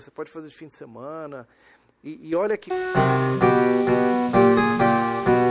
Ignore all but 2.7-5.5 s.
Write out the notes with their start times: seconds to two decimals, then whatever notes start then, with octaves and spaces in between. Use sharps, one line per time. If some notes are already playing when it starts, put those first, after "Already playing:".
Already playing: F#4
2.95 C3 D#3
3.41 B2 G4
3.87 B2
4.34 A#2 G4
4.57 G#4
4.79 A#2 G4
5.26 B2